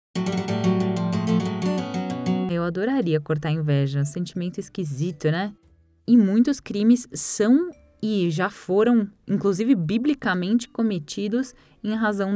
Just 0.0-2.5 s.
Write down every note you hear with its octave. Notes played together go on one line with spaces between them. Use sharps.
A2 F#3
G3
F#3
G3
A2 G3
F#3
A2
F3
A2 G#3
F3 A3
F#3 G#3
A2
F#3 D4
A2 B3 C#4
F#3
B2
F#3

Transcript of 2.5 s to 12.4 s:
eu adoraria cortar inveja. Sentimento esquisito, né? E muitos crimes são e já foram, inclusive biblicamente, cometidos em razão